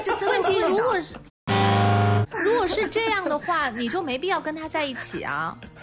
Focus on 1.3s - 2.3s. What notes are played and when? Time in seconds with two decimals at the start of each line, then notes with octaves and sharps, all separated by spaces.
1.49 G#2 G4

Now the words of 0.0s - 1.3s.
这问题如果是